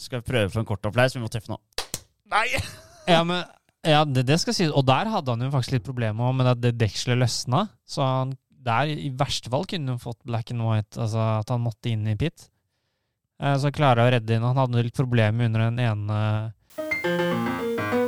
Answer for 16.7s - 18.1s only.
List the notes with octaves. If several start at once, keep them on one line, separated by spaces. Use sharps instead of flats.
D#4
C7
F3
F3
A#2
F2
A#3
G#2
B3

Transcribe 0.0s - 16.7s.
Skal vi prøve for en kort applaus? Vi må treffe nå. Nei! Ja, men ja, det, det skal sies. Og der hadde han jo faktisk litt problemer med at det dekselet løsna. Så han der i verste fall kunne han fått black and white, altså at han måtte inn i pit. Eh, så klarer jeg å redde inn. Han hadde litt problemer under den ene